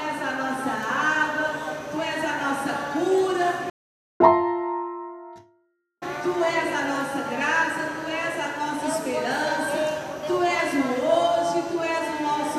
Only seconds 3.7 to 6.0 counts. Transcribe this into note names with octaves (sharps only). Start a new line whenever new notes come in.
F4 E5 A5 A#5 C6